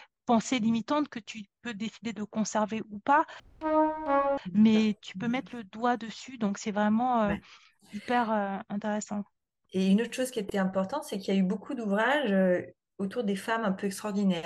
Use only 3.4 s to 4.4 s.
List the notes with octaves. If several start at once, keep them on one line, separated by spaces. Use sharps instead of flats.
D#4
C#4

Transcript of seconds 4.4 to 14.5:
Ça. mais tu peux mettre le doigt dessus, donc c'est vraiment euh, Ouais. hyper euh, intéressant. Et une autre chose qui était importante, c'est qu'il y a eu beaucoup d'ouvrages euh, autour des femmes un peu extraordinaires.